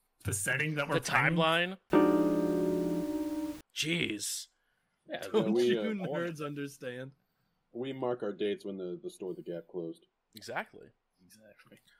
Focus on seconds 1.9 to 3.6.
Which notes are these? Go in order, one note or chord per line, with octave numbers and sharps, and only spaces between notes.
F3 G#3 D4 D#4 F#4 D5